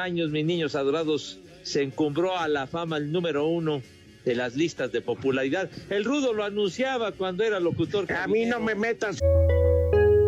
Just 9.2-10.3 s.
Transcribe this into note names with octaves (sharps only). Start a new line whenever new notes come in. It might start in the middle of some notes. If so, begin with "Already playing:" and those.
Already playing: E2 C#5
E2
B4
E2
G#2 G#4